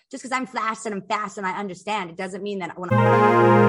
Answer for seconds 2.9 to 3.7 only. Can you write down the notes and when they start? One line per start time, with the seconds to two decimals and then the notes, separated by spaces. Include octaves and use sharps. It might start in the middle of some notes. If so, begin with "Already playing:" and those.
Already playing: A#2 G#3 C5
2.98 A#4
3.06 G#4
3.13 F4
3.22 G#4
3.34 G#4
3.44 A#4